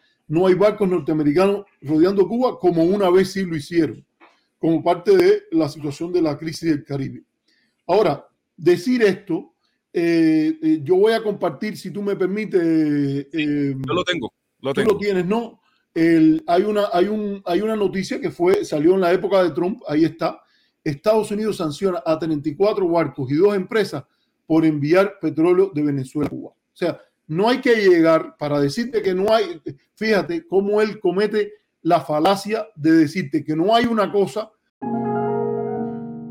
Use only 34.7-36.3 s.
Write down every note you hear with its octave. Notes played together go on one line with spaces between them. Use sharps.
C3 F#3 A#3 G#4 G#5
F5
G#4 G#5
F5 F6
A#4 A#5
F5
F5
F#5
D#3 A#3 F5